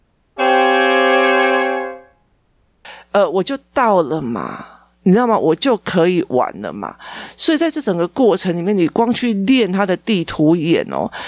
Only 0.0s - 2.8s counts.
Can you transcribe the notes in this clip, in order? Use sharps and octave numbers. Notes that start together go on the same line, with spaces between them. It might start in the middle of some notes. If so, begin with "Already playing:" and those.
C4 G4 C5 C#5 F5 G#5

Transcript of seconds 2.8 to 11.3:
呃，我就到了嘛，你知道吗？我就可以玩了嘛。所以在这整个过程里面，你光去练他的地图眼哦，